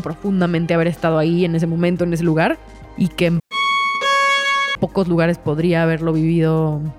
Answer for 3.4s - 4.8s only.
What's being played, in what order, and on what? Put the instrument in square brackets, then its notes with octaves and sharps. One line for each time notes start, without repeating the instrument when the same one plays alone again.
[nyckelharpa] C#6
C#5 C#6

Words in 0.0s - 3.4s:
profundamente haber estado ahí en ese momento, en ese lugar, y que en